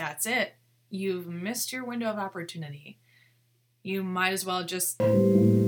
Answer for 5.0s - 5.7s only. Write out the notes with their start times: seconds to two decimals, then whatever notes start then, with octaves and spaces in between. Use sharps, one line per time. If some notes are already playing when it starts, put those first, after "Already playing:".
Already playing: A2 C5
5.10 G3 B3
5.35 A2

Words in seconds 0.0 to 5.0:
that's it. You've missed your window of opportunity. You might as well just